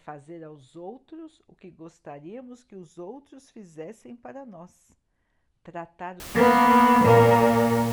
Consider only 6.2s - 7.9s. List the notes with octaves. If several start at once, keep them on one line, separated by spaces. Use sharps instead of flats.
A#3 B3
A#2 A#3